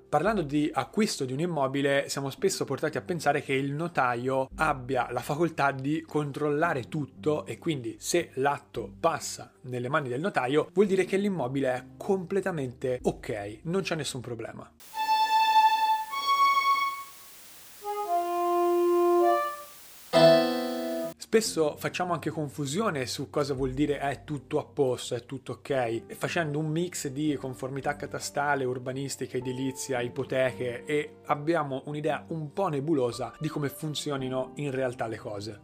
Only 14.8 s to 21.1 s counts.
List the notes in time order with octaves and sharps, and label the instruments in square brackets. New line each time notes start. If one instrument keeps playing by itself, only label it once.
[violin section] A5
C#6
[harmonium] G#4
F4
D5
[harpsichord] B3 C4 E4 E5 G5 A5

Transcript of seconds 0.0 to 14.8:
Parlando di acquisto di un immobile siamo spesso portati a pensare che il notaio abbia la facoltà di controllare tutto e quindi se l'atto passa nelle mani del notaio vuol dire che l'immobile è completamente ok, non c'è nessun problema.